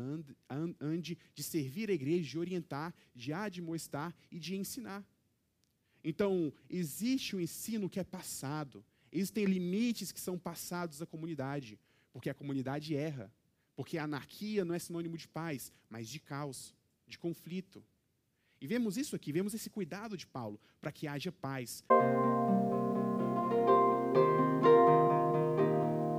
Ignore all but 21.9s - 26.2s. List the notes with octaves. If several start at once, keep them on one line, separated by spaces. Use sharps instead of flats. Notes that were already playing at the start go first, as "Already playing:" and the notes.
Already playing: A#3 G4 A#4 C5 D#5 F5
C3
A#3
G3
C3
C3
C3 F4
F4
C3
F4 A#4
C4 G4 C5
C4
D#3 G4 C5
C4
C4 F4 A#4
D#3
D#3
D#3
A#2 D#4 G4
A#2